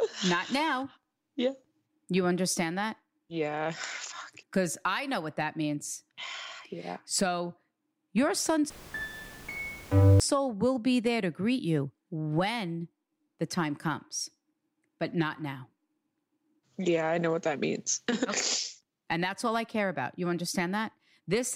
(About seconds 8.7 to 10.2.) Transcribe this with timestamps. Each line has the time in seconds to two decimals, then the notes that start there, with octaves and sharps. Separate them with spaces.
8.94 A6
9.49 C#7
9.91 G2